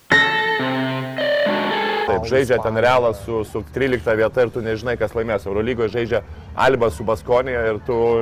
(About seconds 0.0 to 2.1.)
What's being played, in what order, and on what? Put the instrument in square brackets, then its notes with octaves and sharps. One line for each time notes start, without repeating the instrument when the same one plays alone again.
[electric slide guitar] A4 [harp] A#6
[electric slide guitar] C3
D5 D#5
G#3 D4 F#4
G#4 A4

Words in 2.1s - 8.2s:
Taip, "Vau, žaidžia ten Ispanija." realas su, su 13 vieta ir tu nežinai, kas laimės. Eurolygoje žaidžia Alba su Baskonija ir tu